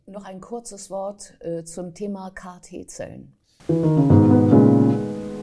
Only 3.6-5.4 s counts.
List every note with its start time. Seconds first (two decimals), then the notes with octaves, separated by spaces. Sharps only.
3.69 E3
3.83 D#3
3.97 C#3
4.09 G#2 B2 D#3
4.31 B3
4.51 A#2 C#3 G#3